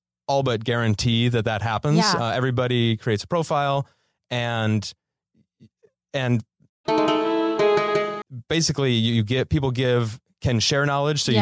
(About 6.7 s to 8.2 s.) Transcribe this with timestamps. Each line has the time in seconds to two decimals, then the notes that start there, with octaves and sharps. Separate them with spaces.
6.87 A3 D#4
6.98 G#3
7.08 A3
7.23 E4
7.59 G#3 G#4
7.77 G#3
7.95 G#3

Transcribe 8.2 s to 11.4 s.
basically you, you get people give can share knowledge, so you Yeah.